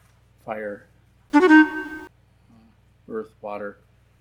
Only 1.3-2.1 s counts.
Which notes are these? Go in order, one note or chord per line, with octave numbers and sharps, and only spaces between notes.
D4
F#4
D#4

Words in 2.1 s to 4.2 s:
uh, earth, water,